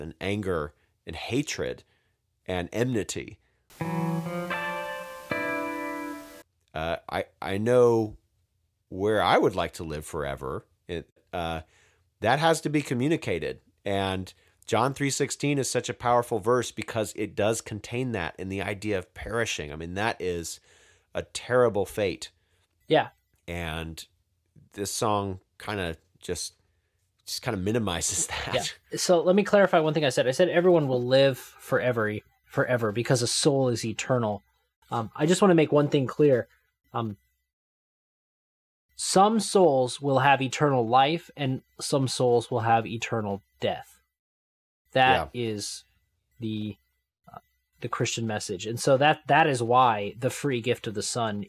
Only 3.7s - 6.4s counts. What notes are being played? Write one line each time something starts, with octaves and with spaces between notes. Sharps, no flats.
E3 F#3
F3
C5 D5 E5 A5
D4 E4 B4 D5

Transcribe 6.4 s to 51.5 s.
Uh, I I know where I would like to live forever. It, uh, that has to be communicated, and John 3:16 is such a powerful verse because it does contain that in the idea of perishing. I mean, that is a terrible fate. Yeah. And this song kind of just just kind of minimizes that. Yeah. So let me clarify one thing I said. I said everyone will live forever, forever because a soul is eternal. Um, I just want to make one thing clear. Um, some souls will have eternal life, and some souls will have eternal death. That is the the Christian message, and so that that is why the free gift of the Son